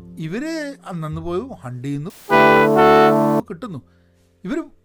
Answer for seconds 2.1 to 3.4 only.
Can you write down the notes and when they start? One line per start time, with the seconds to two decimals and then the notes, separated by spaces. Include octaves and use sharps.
2.30 D3 A3 E4 G4 B4
2.76 F#4 A4